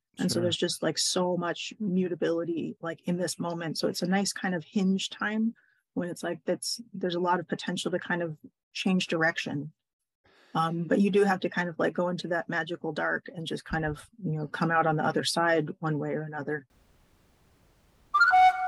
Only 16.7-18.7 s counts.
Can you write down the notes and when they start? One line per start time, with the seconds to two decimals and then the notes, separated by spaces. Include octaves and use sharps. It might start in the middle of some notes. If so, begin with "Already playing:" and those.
18.13 D6
18.19 F6
18.25 F#6
18.31 F#5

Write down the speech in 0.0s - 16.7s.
And sure. so there's just like so much mutability like in this moment. So it's a nice kind of hinge time when it's like that's there's a lot of potential to kind of change direction Um, but you do have to kind of like go into that magical dark and just kind of, you know, come out on the other side one way or another.